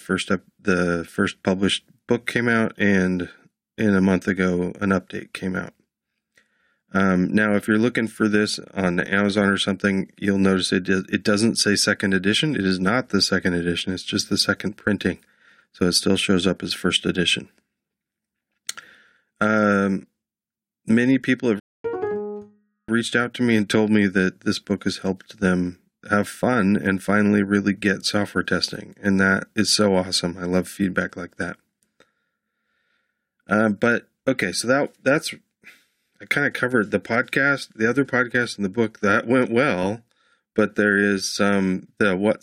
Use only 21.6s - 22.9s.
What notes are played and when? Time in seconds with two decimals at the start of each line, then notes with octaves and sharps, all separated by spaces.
21.84 A#4
21.93 F#4
22.02 G#4
22.11 G#3